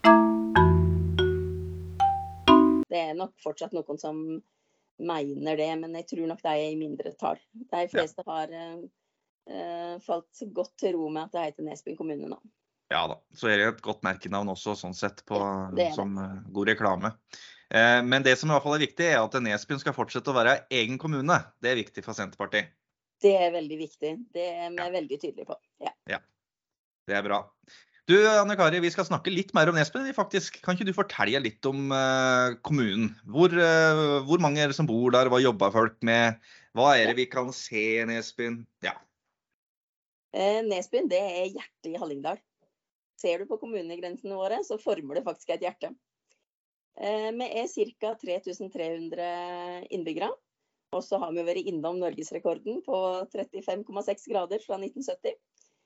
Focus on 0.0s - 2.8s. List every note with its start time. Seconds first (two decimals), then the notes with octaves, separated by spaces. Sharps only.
0.04 A3 E4 E5 A#5 D6 G#6
0.55 F2 E3 F#4 B5
1.19 F#4
2.00 G5
2.48 C4 D#4 F#4 E5 B5 C6